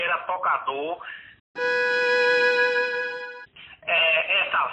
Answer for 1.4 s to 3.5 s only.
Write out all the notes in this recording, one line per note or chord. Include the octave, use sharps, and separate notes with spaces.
B4 G#5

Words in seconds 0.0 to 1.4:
era tocador.